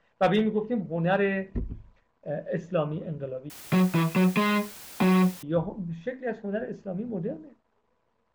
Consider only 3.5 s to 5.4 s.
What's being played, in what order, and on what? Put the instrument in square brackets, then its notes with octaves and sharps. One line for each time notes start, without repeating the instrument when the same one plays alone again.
[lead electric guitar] F#3
E3
F#3
G#3
F#3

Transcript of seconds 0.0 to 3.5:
و به این می‌گفتیم هنر اسلامی انقلابی.